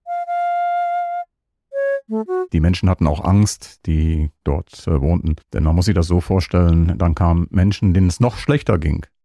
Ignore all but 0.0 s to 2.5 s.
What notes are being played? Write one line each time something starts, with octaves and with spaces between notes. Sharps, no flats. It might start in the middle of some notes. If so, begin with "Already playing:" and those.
F5
F5
C#5
A3
F#4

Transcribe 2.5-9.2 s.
Die Menschen hatten auch Angst, die dort äh, wohnten. Denn man muss sich das so vorstellen, dann kamen Menschen, denen es noch schlechter ging